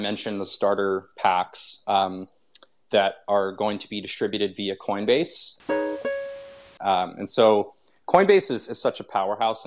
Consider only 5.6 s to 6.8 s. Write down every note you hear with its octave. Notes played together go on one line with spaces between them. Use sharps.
D#4 G#4 B4 C#5
C#5